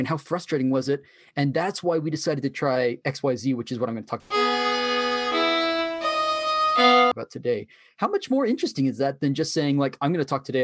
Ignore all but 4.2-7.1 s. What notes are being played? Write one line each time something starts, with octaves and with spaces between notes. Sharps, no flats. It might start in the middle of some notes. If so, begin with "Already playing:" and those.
B3 G#4
E4
D#5
B3 F5